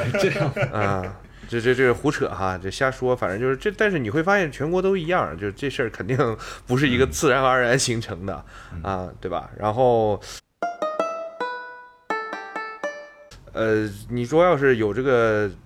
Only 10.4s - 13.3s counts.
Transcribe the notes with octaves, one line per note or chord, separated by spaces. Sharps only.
F5
D#5
E5
B4
A4
G4
A4
D5